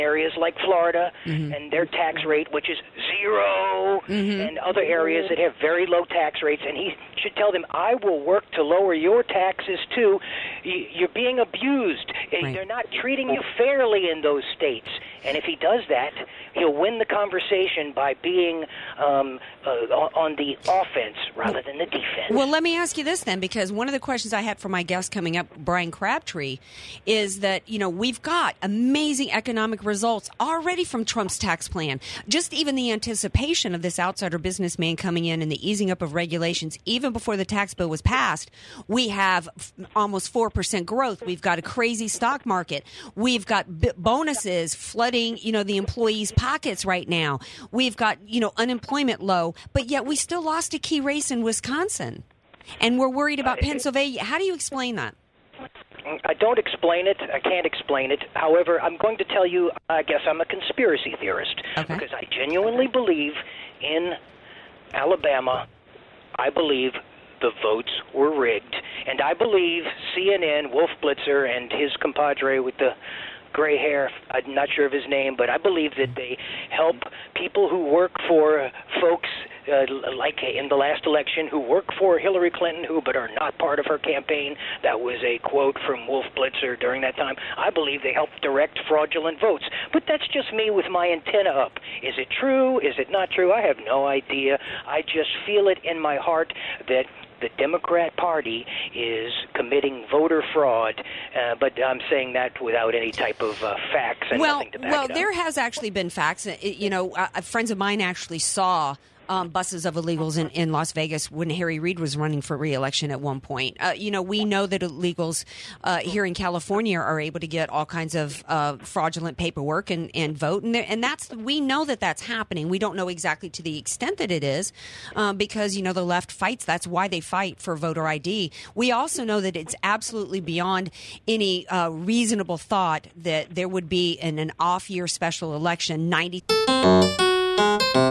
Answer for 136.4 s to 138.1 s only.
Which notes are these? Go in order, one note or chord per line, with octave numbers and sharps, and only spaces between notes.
A4
C4
F#2
D5
F#4
G#3
C5
C3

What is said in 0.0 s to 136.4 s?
areas like Florida and their tax rate, which is 0 and other areas that have very low tax rates, and he should tell them, I will work to lower your taxes too. You're being abused. Eh, Right. They're not treating you fairly in those states. And if he does that, he'll win the conversation by being um, uh, on the offense rather than the defense. Well, let me ask you this then, because one of the questions I had for my guest coming up, Bryan Crabtree, is that, you know, we've got amazing economic results already from Trump's tax plan. Just even the anticipation of this outsider businessman coming in and the easing up of regulations, even before the tax bill was passed, we have f- almost 4% growth. We've got a crazy stock market. We've got b- bonuses flooding, you know, the employees' pockets right now. We've got, you know, unemployment low, but yet we still lost a key race in Wisconsin. And we're worried about uh, Pennsylvania. How do you explain that? I don't explain it. I can't explain it. However, I'm going to tell you, I guess I'm a conspiracy theorist. Okay. Because I genuinely believe in Alabama, I believe the votes were rigged. And I believe CNN, Wolf Blitzer, and his compadre with the gray hair, I'm not sure of his name, but I believe that they help people who work for folks uh, like in the last election who work for Hillary Clinton who but are not part of her campaign. That was a quote from Wolf Blitzer during that time. I believe they help direct fraudulent votes. But that's just me with my antenna up. Is it true? Is it not true? I have no idea. I just feel it in my heart that the Democrat Party is committing voter fraud, uh, but I'm saying that without any type of uh, facts and well, nothing to back well, it up. there has actually been facts. Uh, You know, uh, friends of mine actually saw. Um, buses of illegals in, in Las Vegas when Harry Reid was running for reelection at one point. Uh, you know, we know that illegals uh, here in California are able to get all kinds of uh, fraudulent paperwork and, and vote, and, and that's we know that that's happening. We don't know exactly to the extent that it is, um, because you know the left fights. That's why they fight for voter ID. We also know that it's absolutely beyond any uh, reasonable thought that there would be in an off year special election ninety